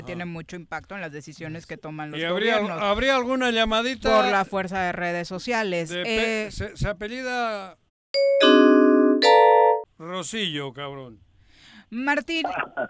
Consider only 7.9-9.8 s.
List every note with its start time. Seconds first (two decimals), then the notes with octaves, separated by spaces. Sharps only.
8.14 C#5
8.41 C4 D4 D#4 F#4 G#4 D#5
9.22 A4 B4 D5 F5 A5 A#5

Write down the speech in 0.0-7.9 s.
tiene mucho impacto en las decisiones que toman los ¿Y habría, gobiernos. ¿Habría alguna llamadita? Por la fuerza de redes sociales. Eh, se, apellida